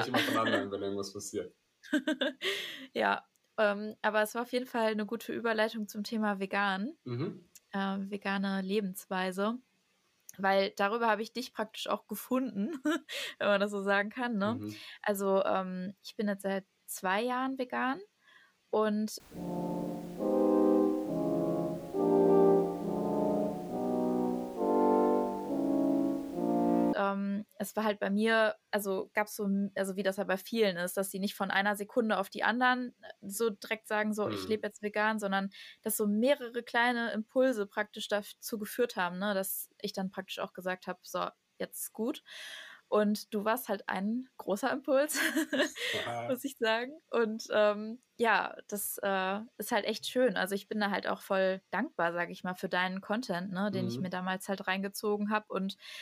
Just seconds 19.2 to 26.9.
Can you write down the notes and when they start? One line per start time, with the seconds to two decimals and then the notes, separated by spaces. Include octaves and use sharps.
19.31 D#2 D3 F3 A3
20.18 G#3 B3 D#4 G4 C5
21.06 F2 C#3 E3 G#3 C#4
21.94 G#2 F3 A#3 D4 G4
22.81 F#2 D3 F3 G#3
23.69 B2 F#3 B3 D#4 G4
24.57 G3 B3 D4 F4 A4
25.45 D#3 G#3 C#4 E4
26.33 F3 A#3 D4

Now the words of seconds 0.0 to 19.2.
ich immer von anderen, wenn irgendwas passiert. ja, ähm, aber es war auf jeden Fall eine gute Überleitung zum Thema vegan, mhm. äh, vegane Lebensweise. Weil darüber habe ich dich praktisch auch gefunden, wenn man das so sagen kann. Ne? Mhm. Also ähm, ich bin jetzt seit zwei Jahren vegan und